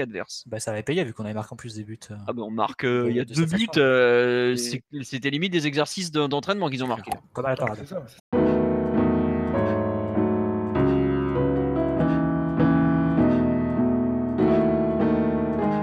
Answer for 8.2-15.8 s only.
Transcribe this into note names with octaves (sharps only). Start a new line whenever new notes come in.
E2 D#3 F#3 A3 B4
E2 D#3 F#3 A3
G#2 F#3 A3 C#5
G#2 F#3 A3
C#2 C#3 F#3
C#2 C#3 F#3 B4
F#4
E4
D#2 C#3 E3 D#4
D#2 C#3 E3
E2 B2 A3 D#4
E2 B2 A3
D#2 D#3 A3 F#4
E4
F#4
D#2 D#3 A3
D#3 G#3 G#4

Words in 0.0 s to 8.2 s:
adverse. Ça ça avait payé vu qu'on avait marqué en plus des buts. Euh. Ah ben on marque, euh, il y a deux buts, euh, c'était limite des exercices d'entraînement qu'ils ont marqué. c'est